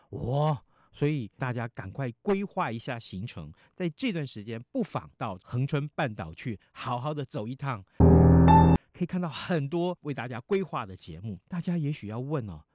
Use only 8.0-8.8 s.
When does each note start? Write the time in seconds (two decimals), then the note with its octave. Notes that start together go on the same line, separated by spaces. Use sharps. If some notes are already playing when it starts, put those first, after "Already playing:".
Already playing: E1 E2 D3 G3 C4
8.48 A5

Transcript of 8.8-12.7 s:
可以看到很多为大家规划的节目。大家也许要问哦。